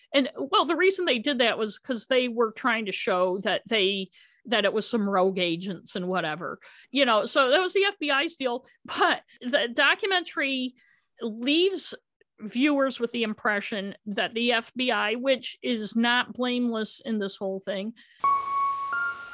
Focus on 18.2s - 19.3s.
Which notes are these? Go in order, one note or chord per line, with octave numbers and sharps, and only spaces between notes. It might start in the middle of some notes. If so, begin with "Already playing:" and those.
C#6
F6